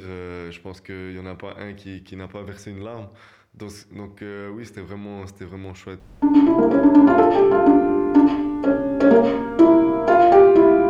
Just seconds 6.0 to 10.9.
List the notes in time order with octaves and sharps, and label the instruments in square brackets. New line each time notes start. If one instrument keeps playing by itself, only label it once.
[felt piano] D4
D4
E4
A#3
C#4
D4
D4
F4
A4
G4
F4
D4
D4
C#4
C#4
A#3
E4
F4
G4
E4